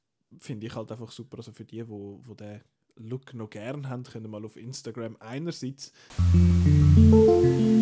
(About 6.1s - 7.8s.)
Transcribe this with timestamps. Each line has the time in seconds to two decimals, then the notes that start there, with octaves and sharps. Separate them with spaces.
6.19 F2
6.34 F3
6.50 F2
6.66 D3
6.82 F2
6.97 A3
7.12 A4
7.28 F4
7.44 C3
7.59 A3